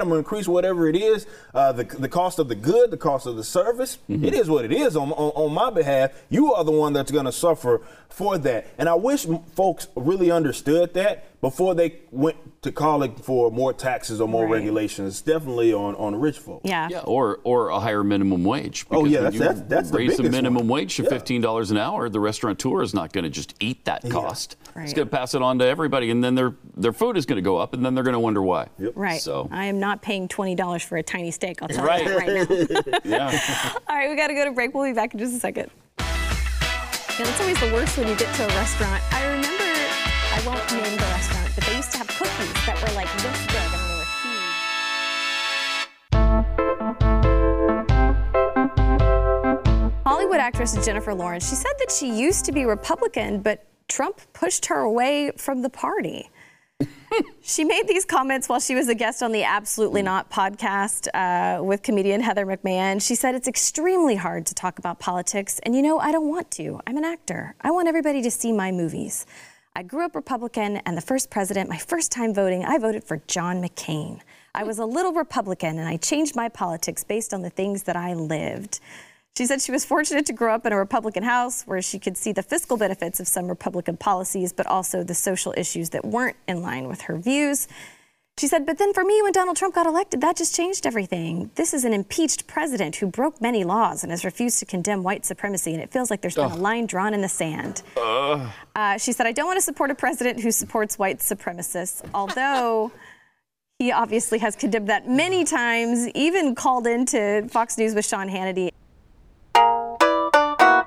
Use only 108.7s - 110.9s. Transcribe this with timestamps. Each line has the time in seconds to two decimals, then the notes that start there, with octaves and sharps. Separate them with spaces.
109.55 A#3 G#4 A#4
110.00 E4 B4 D5
110.34 D4 D5
110.59 A#3 B3 E4 F#4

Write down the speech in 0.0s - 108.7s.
I'm gonna increase whatever it is, uh, the the cost of the good, the cost of the service. Mm-hmm. It is what it is on, on, on my behalf. You are the one that's gonna suffer for that. And I wish folks really understood that before they went to calling for more taxes or more right. regulations. Definitely on on rich folks. Yeah. Yeah. Or or a higher minimum wage. Oh yeah, that's that's, that's raise the, the minimum one. wage to yeah. fifteen dollars an hour. The restaurateur is not going to just eat that cost. Yeah. Right. It's going to pass it on to everybody, and then their their food is going to go up, and then they're going to wonder why. Yep. Right. So I am not paying twenty dollars for a tiny steak. I'll tell right. you that right now. yeah. All right, we got to go to break. We'll be back in just a second. Yeah, that's always the worst when you get to a restaurant. I remember, I won't name the restaurant, but they used to have cookies that were like this big and they were huge. Hollywood actress Jennifer Lawrence, she said that she used to be Republican, but Trump pushed her away from the party. She made these comments while she was a guest on the Absolutely Not podcast uh, with comedian Heather McMahon. She said, It's extremely hard to talk about politics, and you know, I don't want to. I'm an actor. I want everybody to see my movies. I grew up Republican, and the first president, my first time voting, I voted for John McCain. I was a little Republican, and I changed my politics based on the things that I lived. She said she was fortunate to grow up in a Republican house where she could see the fiscal benefits of some Republican policies, but also the social issues that weren't in line with her views. She said, but then for me, when Donald Trump got elected, that just changed everything. This is an impeached president who broke many laws and has refused to condemn white supremacy, and it feels like there's been a line drawn in the sand. Uh, she said, I don't want to support a president who supports white supremacists, although he obviously has condemned that many times, even called into Fox News with Sean Hannity